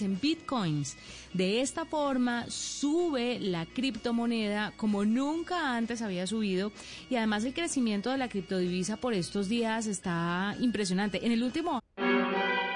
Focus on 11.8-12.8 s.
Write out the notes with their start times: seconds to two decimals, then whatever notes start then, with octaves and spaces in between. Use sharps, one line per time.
11.98 F#3 G3 B3 C#5
12.31 B4 G5